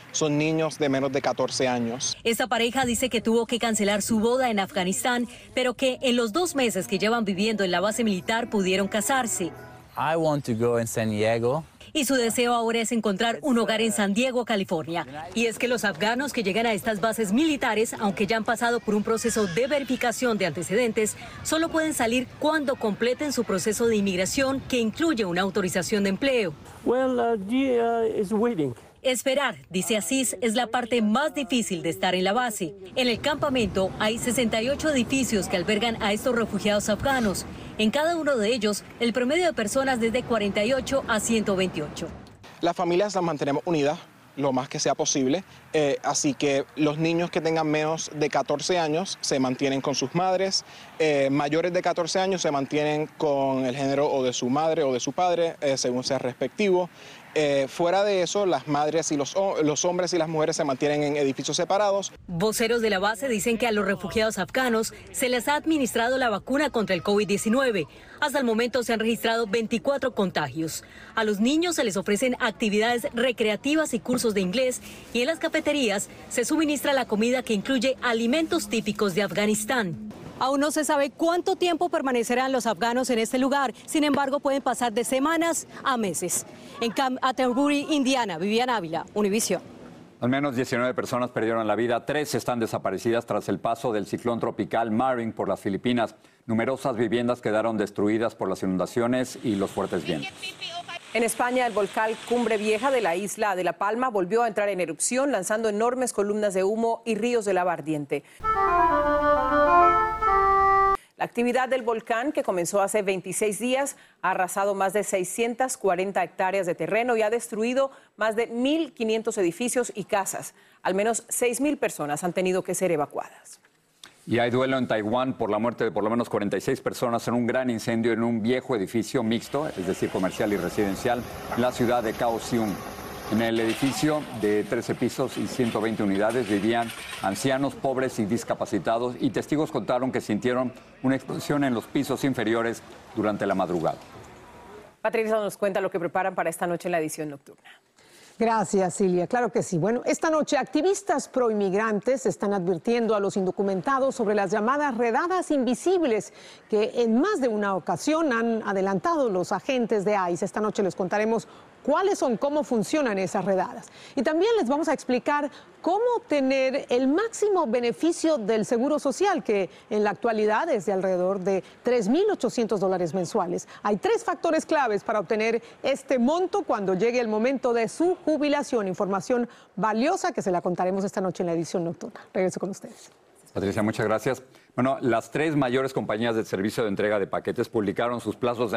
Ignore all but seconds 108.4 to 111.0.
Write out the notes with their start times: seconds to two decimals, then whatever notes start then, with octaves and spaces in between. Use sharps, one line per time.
108.44 A4
108.55 G4
108.67 F4
108.77 E4
108.89 D4
109.04 D4
109.19 D4
109.36 C4
109.50 D4
109.66 F4
109.80 A4
110.21 A4
110.27 G4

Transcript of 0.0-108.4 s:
son niños de menos de 14 años. Esta pareja dice que tuvo que cancelar su boda en Afganistán, pero que en los dos meses que llevan viviendo en la base militar pudieron casarse. I want to go in San Diego y su deseo ahora es encontrar un hogar en San Diego, California. Y es que los afganos que llegan a estas bases militares, aunque ya han pasado por un proceso de verificación de antecedentes, solo pueden salir cuando completen su proceso de inmigración que incluye una autorización de empleo. Well, uh, is waiting. Esperar, dice Asís, es la parte más difícil de estar en la base. En el campamento hay 68 edificios que albergan a estos refugiados afganos. En cada uno de ellos, el promedio de personas desde 48 a 128. Las familias las mantenemos unidas lo más que sea posible, eh, así que los niños que tengan menos de 14 años se mantienen con sus madres, eh, mayores de 14 años se mantienen con el género o de su madre o de su padre, eh, según sea respectivo. Eh, fuera de eso, las madres y los, los hombres y las mujeres se mantienen en edificios separados. Voceros de la base dicen que a los refugiados afganos se les ha administrado la vacuna contra el COVID-19. Hasta el momento se han registrado 24 contagios. A los niños se les ofrecen actividades recreativas y cursos de inglés y en las cafeterías se suministra la comida que incluye alimentos típicos de Afganistán. Aún no se sabe cuánto tiempo permanecerán los afganos en este lugar, sin embargo pueden pasar de semanas a meses. En Camp Indiana, Vivian Ávila, Univision. Al menos 19 personas perdieron la vida, tres están desaparecidas tras el paso del ciclón tropical Marin por las Filipinas. Numerosas viviendas quedaron destruidas por las inundaciones y los fuertes vientos. En España, el volcán Cumbre Vieja de la isla de La Palma volvió a entrar en erupción, lanzando enormes columnas de humo y ríos de lava ardiente.